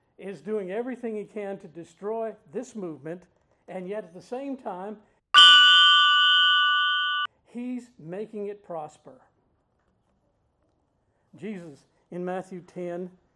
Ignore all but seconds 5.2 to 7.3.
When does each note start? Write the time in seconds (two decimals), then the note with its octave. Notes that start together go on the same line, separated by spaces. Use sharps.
5.34 D6 F#6 F#7 G7